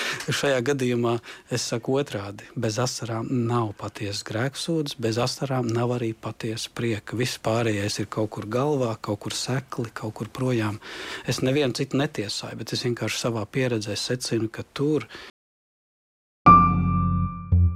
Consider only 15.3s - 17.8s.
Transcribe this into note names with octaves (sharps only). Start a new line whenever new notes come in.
F#1 F3 C4 D6
F2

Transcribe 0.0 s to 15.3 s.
Šajā gadījumā es saku otrādi. Bez asarām nav patiesa grēksūdzes, bez asarām nav arī patiesa prieka. Viss pārējais ir kaut kur galvā, kaut kur sekli, kaut kur projām. Es nevienu citu netiesāju, bet es vienkārši savā pieredzē secinu, ka tur,